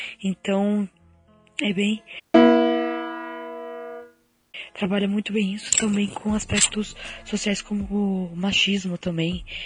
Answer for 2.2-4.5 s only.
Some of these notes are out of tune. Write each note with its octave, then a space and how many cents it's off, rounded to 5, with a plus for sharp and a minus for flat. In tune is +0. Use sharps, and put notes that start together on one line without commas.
A#3 +45 E4 +0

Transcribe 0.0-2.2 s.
Então, é bem,